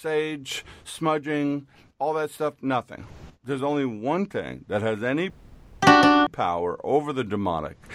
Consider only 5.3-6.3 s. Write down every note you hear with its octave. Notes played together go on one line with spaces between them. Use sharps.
D4 F#4 G4
D4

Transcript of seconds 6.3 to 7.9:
power over the demonic,